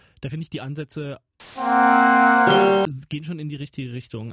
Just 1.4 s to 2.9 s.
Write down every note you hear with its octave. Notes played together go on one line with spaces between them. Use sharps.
A#3 C4 F#5
F#3 G3 C6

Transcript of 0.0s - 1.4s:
da finde ich die Ansätze